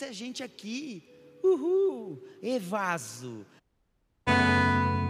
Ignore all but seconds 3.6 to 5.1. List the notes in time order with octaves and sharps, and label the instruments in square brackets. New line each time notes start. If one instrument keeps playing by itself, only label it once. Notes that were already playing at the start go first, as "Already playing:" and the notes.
[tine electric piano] F#2 C#3 A3 [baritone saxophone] B3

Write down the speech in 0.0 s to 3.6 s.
é a gente aqui. Uhul, evaso.